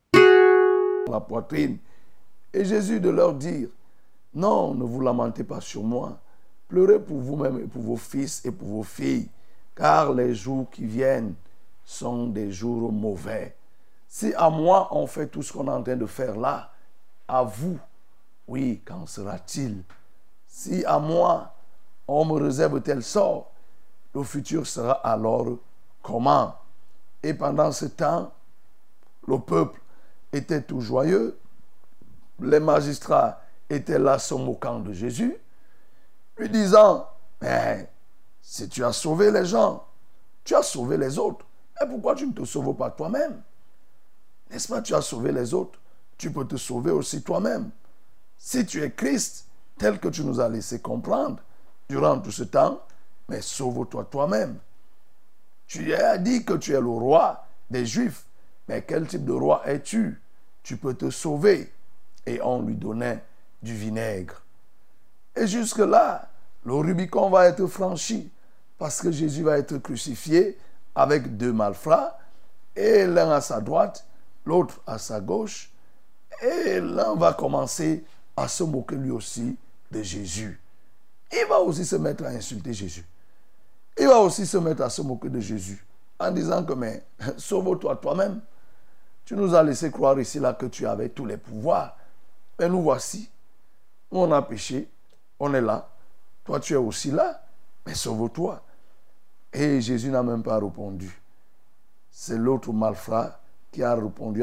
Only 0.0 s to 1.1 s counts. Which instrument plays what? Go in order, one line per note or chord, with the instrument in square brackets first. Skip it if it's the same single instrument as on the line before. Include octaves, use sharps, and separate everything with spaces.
[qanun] F#4 G#4